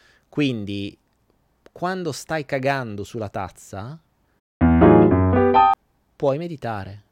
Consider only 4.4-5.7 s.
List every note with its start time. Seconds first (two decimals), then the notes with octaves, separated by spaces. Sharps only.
4.61 E2
4.81 A2 E3 F#3 D#4 F4 G#4
5.11 F#2
5.33 B3 G4
5.54 G5 A5 D#6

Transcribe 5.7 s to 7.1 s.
puoi meditare.